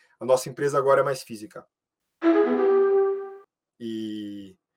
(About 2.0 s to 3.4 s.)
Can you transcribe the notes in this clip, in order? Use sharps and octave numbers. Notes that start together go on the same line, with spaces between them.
E4
G#4
B3
G4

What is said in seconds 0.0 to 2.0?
A nossa empresa agora é mais física.